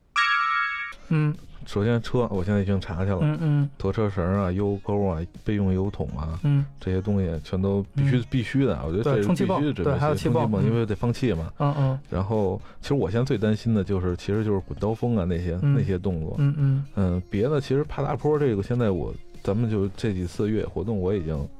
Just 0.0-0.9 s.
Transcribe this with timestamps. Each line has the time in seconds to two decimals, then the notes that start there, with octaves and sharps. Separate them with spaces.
0.16 D6 E6 F6 G#6 A#6 C#7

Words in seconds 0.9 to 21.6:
嗯首先车，我现在已经查去了，嗯嗯拖车绳啊、油钩啊、备用油桶啊，嗯这些东西全都必须、嗯必须的。我觉得这必须准备对还有气泵因为得放气嘛。嗯嗯然后，其实我现在最担心的就是，其实就是滚刀锋啊那些、嗯那些动作。嗯嗯嗯，别的其实爬大坡这个，现在我咱们就这几次越野活动，我已经